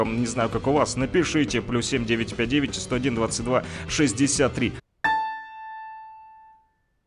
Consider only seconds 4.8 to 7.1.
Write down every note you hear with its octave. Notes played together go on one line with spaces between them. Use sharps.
A5 A6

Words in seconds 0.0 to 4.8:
Не знаю, как у вас. Напишите, плюс 7959 101 22 63.